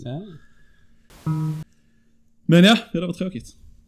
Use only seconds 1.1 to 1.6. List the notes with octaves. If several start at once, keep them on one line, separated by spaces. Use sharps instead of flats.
D#3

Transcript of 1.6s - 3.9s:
Men ja, det var tråkigt.